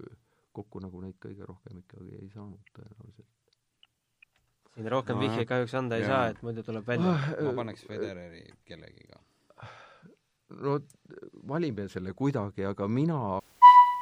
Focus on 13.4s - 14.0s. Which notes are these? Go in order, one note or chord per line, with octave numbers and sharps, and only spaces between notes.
B5